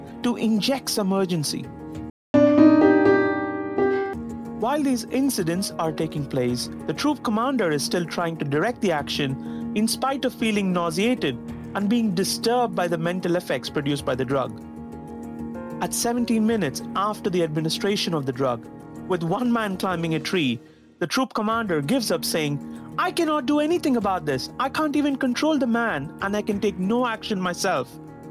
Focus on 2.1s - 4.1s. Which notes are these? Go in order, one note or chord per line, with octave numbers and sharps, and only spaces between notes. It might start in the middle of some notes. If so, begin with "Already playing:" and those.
D4
D#4
G4
G4
G4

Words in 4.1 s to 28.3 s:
While these incidents are taking place, the troop commander is still trying to direct the action in spite of feeling nauseated and being disturbed by the mental effects produced by the drug. At 17 minutes after the administration of the drug, with one man climbing a tree, the troop commander gives up saying, I cannot do anything about this. I can't even control the man, and I can take no action myself.